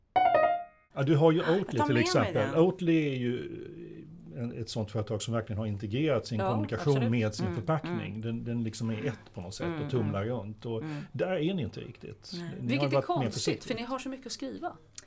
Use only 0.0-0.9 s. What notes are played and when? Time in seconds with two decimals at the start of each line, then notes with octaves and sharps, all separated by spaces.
0.16 F#5
0.25 F5
0.34 D#5
0.43 F5